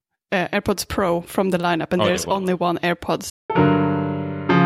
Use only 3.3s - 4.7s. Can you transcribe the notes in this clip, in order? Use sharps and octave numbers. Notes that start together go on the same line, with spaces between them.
A4
G2 D3 F#3 A#4
C#3 F3